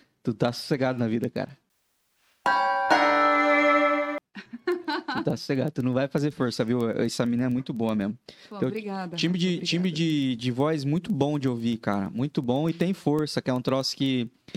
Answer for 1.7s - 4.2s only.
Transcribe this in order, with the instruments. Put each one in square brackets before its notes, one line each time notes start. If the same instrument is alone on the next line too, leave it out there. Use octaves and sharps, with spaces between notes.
[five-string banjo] C#4 [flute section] G5 [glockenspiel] B5 G6
[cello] D4 [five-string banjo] G#4 A#4 F#5 [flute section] G5 E6 [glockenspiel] F#6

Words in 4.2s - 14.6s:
Tu tá sossegado. Tu não vai fazer força, viu? Essa menina é muito boa mesmo. Pô, Teu obrigada. Time de, obrigada. time de, de voz muito bom de ouvir, cara. Muito bom e tem força, que é um troço que.